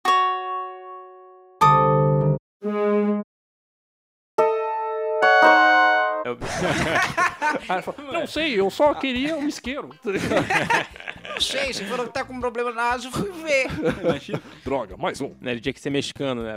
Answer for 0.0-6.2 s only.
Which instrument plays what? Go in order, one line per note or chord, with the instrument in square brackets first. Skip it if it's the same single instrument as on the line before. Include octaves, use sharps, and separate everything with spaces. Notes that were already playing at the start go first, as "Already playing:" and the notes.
[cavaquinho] F#4 C#5
[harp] C2 D3 [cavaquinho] A4 D6 D#6
[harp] D#3
[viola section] G#3
[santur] A4 D#5
[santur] C#5 [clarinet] F#5
[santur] D#4 C5 C#6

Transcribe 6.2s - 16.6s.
É o- Aí ele fala, não sei, eu só queria um isqueiro. Tá ligado? Sei, você falou que tá com um problema na asa, eu fui ver. Droga, mais um. Né, Ele tinha que ser mexicano, né?